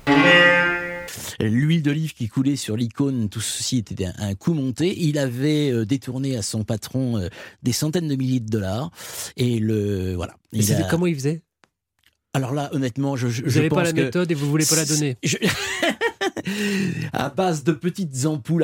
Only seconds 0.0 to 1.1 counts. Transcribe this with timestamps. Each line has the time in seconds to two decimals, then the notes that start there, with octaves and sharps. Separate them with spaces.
0.07 C#3
0.15 D#3
0.23 F3